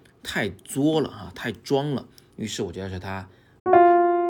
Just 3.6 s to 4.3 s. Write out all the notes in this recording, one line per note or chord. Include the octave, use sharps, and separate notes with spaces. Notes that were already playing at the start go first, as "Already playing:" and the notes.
F#4
F4